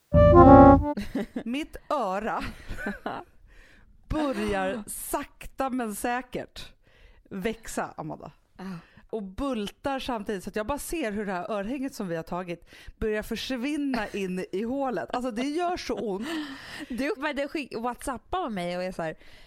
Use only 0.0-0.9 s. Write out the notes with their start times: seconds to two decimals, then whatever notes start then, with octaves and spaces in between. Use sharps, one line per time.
0.14 G#1 E2 D5
0.32 A#2 C4 F4
0.45 C#4
0.79 D4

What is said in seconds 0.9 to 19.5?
Mitt öra börjar sakta men säkert växa Amanda och bultar samtidigt så att jag bara ser hur det här örhänget som vi har tagit börjar försvinna in i hålet. Alltså det gör så ont. Du började whatsappar whatsappa med mig och jag så här,